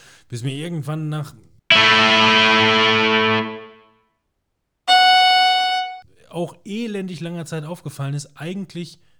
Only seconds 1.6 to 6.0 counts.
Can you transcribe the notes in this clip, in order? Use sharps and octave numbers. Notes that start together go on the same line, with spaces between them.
A3 E4
F#5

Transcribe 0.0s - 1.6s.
Bis mir irgendwann nach